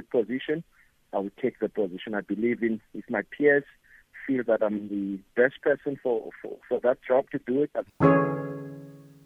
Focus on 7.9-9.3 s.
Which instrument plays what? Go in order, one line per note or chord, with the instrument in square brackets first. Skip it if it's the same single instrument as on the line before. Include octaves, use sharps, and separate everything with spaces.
[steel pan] D3 E3 C#4 G#4 C#5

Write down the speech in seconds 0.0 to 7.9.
position, I will take the position. I believe in if my peers feel that I'm the best person for, for, for that job to do it, I've